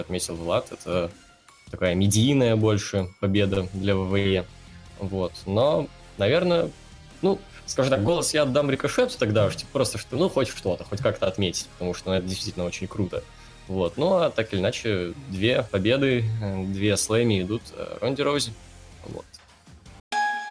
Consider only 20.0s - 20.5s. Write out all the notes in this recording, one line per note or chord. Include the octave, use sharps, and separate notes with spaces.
G#5